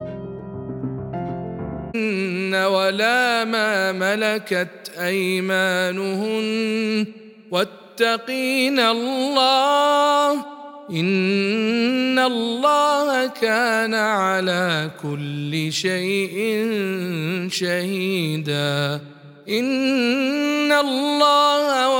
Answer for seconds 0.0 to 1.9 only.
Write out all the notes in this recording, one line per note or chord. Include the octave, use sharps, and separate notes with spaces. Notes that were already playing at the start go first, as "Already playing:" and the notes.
Already playing: C2 F3 D#5
G3
G3
G3
C2
C3
C3
C2
F3 F5
C3
A3
D2
C3